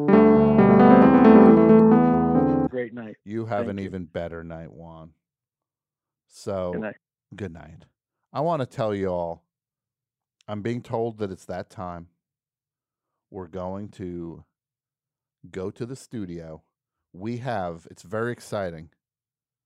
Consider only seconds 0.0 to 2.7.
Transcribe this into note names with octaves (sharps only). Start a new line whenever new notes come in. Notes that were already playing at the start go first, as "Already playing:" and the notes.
Already playing: D3
G3
D2 A3
D2
B2 G3
A3
B2 B3
C4
E2 C4
B3
E2 A3
G3
E3 A3
A3
E3 A3
A3
E2 B3
E2
D3 C4